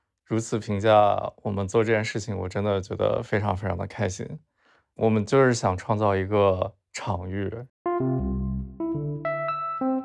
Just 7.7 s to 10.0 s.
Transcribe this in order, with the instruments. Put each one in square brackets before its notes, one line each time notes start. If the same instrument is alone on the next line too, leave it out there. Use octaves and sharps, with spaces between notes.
[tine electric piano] F4
C3
C2
E4
D3
E5
E6
C4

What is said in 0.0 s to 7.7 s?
如此评价我们做这件事情，我真的觉得非常非常的开心。我们就是想创造一个场域。